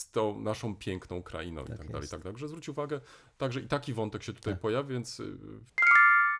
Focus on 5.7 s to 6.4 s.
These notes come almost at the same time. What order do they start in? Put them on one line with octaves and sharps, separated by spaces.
C7 F6 C#7 D6 A6